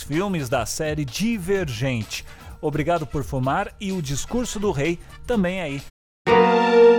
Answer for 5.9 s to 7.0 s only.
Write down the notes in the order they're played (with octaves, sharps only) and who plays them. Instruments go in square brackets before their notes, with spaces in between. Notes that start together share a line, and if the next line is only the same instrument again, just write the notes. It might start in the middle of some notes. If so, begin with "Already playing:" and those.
[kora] F#3 A#3 B3 [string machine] A#4 A5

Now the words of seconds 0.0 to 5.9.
filmes da série Divergente. Obrigado por Fumar e O Discurso do Rei também aí